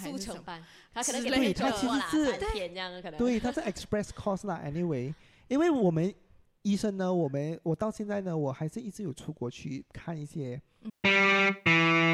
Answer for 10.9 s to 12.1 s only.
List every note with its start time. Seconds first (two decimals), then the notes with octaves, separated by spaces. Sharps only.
11.05 G3
11.67 E3